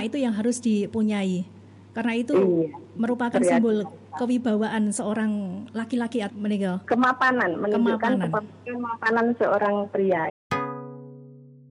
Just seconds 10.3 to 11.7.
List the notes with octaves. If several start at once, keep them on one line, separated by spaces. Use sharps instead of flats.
C#3 B3 G#4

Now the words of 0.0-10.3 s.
itu yang harus dipunyai. Karena itu Nge. merupakan Terlihat. simbol kewibawaan seorang laki-laki menika. Kemapanan, menunjukkan kemapanan. kemapanan seorang pria,